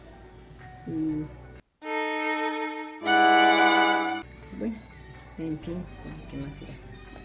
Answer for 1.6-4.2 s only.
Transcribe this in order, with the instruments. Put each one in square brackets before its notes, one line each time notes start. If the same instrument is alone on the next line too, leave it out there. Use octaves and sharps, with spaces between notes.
[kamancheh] D#4 A4
[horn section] G2 G#3 E4 [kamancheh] D5 F#5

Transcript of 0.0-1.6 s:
Y